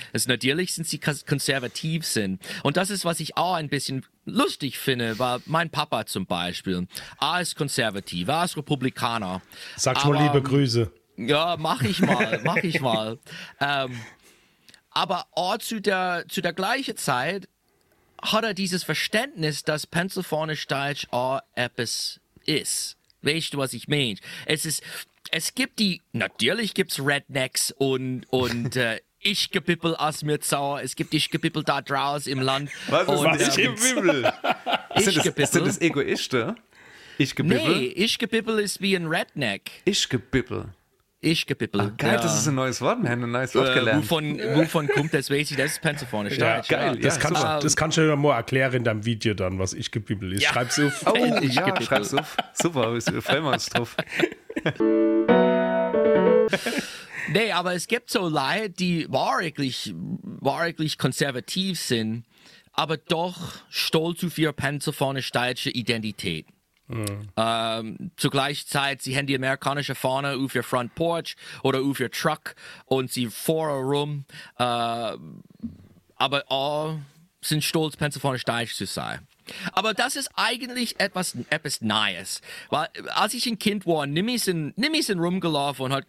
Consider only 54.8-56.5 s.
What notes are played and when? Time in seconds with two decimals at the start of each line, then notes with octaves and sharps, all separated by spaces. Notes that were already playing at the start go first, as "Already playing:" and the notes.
Already playing: A3 D4 E4
55.28 F#3 B3 E5
55.93 A3 D5
56.05 A3
56.15 F#3
56.22 A4
56.26 A3 B4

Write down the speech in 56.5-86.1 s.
Nee, aber es gibt so Leute, die wirklich, wirklich konservativ sind, aber doch stolz auf ihre pennsylvanisch-deutsche Identität. Ähm, zur gleichen Zeit, sie haben die amerikanische Fahne auf ihr Front Porch oder auf ihr Truck und sie fahren rum, äh, aber auch sind stolz, pennsylvanisch-deutsch zu sein. Aber das ist eigentlich etwas, etwas Neues. Weil, als ich ein Kind war, nimm ich in, nimm ich in rumgelaufen und hat